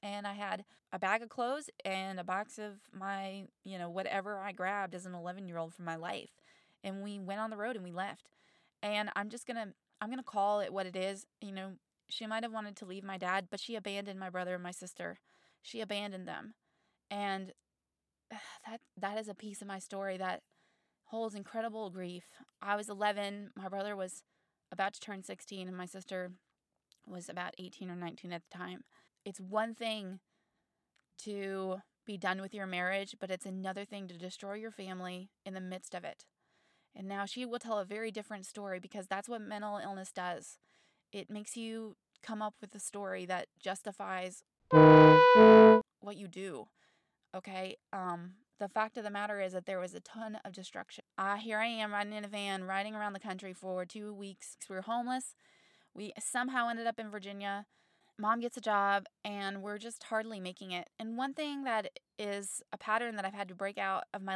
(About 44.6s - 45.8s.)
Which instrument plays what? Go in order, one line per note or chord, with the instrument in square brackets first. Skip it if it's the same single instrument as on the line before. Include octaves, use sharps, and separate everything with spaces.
[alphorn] D#3 [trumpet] B4
[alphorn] A3